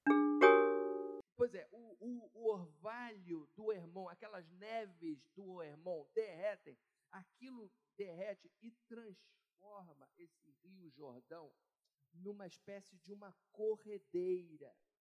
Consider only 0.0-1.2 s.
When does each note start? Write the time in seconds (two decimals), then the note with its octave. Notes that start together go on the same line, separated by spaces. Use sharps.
0.07 D4 G#4
0.41 F#4 G4 A#4 C#5 G#5 D#6